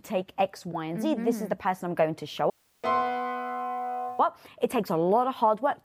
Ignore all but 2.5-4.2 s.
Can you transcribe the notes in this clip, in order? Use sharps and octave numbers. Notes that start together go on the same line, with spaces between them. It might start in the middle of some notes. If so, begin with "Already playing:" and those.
B3 E5 C6